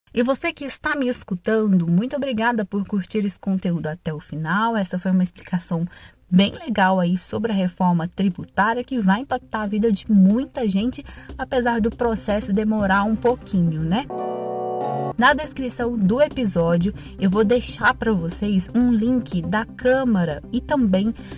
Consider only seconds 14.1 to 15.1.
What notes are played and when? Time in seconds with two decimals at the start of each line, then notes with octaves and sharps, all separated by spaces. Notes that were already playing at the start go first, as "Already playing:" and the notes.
Already playing: B2 F#3 A3
14.18 D5
14.81 C#3 F#3 A3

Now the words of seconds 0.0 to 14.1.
E você que está me escutando, muito obrigada por curtir esse conteúdo até o final. Essa foi uma explicação bem legal aí sobre a reforma tributária que vai impactar a vida de muita gente, apesar do processo demorar um pouquinho, né?